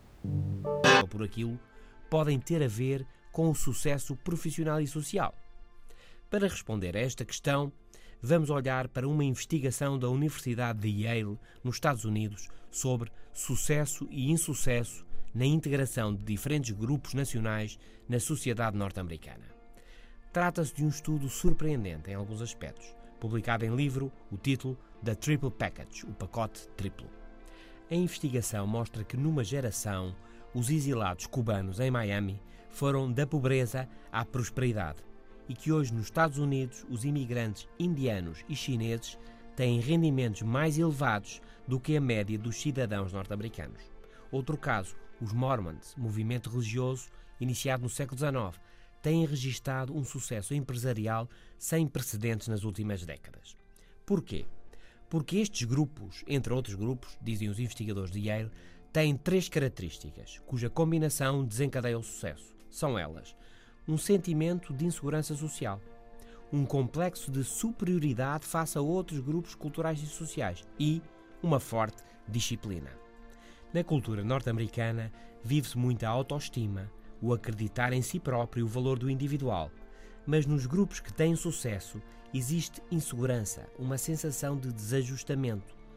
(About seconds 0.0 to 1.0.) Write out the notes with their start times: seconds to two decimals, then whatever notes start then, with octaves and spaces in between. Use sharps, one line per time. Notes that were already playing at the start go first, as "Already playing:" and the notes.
0.24 G2 D3
0.65 A4 D5
0.84 C3 G3 B3